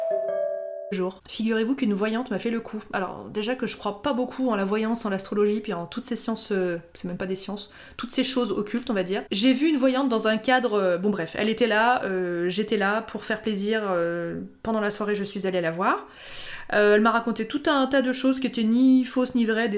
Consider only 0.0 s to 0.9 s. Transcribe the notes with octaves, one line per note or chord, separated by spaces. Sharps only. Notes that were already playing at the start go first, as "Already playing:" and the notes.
Already playing: C5 D#5 E5
G4 D#5
D5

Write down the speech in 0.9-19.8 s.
jours. Figurez-vous qu'une voyante m'a fait le coup. Alors déjà que je crois pas beaucoup en la voyance, en l'astrologie, puis en toutes ces sciences, euh, c'est même pas des sciences, toutes ces choses occultes on va dire. J'ai vu une voyante dans un cadre, euh, bon bref, elle était là, j'étais là pour faire plaisir. pendant la soirée je suis allée la voir. elle m'a raconté tout un tas de choses qui étaient ni fausses ni vraies, des